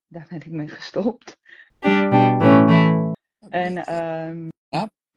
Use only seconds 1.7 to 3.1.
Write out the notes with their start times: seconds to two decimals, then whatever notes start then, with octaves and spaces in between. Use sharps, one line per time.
1.83 G3 D4 G4
2.11 B2 G3 D4
2.41 A2 E3 A3 C#4
2.68 E3 A3 E4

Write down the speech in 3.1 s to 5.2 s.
En ehm, Ja.